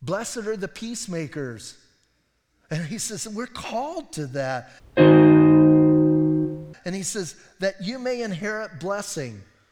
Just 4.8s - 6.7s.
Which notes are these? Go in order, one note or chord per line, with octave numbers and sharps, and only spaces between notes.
D#3 D#4 F#4 C5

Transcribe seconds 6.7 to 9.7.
And he says, That you may inherit blessing.